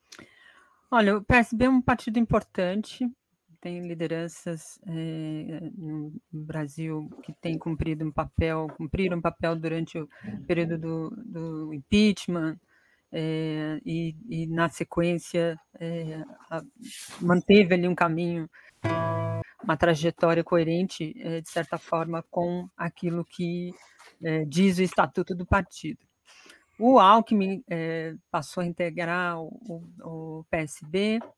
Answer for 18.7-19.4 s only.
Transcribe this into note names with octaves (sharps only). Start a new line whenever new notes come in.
A2 E3 E4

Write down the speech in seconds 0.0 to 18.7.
Olha, o PSB é um partido importante, tem lideranças é, no Brasil que têm cumprido um papel, cumpriram um papel durante o período do, do impeachment, é, e, e, na sequência é, a, manteve ali um caminho,